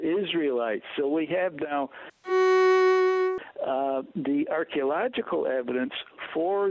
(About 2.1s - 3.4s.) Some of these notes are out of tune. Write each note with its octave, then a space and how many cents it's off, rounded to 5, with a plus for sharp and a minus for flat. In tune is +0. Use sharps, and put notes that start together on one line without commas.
F#4 +15